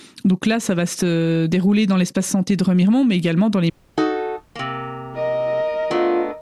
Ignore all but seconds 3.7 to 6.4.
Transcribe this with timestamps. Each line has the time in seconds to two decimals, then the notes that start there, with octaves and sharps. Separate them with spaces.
3.98 D#4 F#4 A4
4.55 C3 A#3
5.15 A#4 D#5
5.91 A3 B3 D4 F4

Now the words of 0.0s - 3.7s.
Donc là, ça va se dérouler dans l'espace santé de Remiremont, mais également dans les